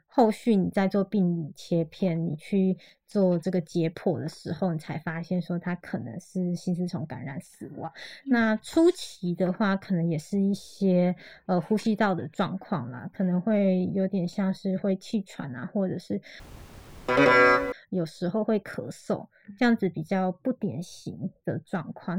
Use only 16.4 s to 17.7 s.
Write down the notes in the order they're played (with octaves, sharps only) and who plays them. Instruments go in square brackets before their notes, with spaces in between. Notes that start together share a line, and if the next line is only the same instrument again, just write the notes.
[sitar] B2
C#3
B2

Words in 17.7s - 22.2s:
有时候会咳嗽，这样子比较不典型的状况。